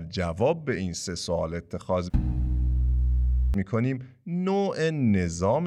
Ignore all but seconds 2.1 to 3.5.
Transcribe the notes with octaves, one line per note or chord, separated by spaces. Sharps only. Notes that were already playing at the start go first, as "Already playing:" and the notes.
B1 B3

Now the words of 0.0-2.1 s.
جواب به این سه سوال اتخاذ